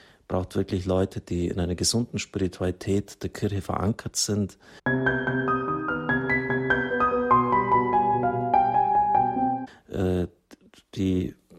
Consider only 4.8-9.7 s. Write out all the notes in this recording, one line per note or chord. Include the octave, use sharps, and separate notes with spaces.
C3 G#6
B3 G6
C3 G6
C3 D#6
D#3 D#6
B3 F6
C3 G#6
C3 B6
C3 G#6
B3 G6
B3
D#6
B3
B2 C6
G3 B5
B2 B5
G3 G#5
B2
F5
B2
G3 G5
G3 G#5
G3 G#5
B2 G5
C4